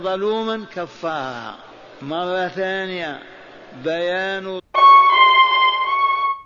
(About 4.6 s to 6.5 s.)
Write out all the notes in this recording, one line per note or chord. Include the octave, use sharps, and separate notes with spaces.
C#6
C6
C6
C#6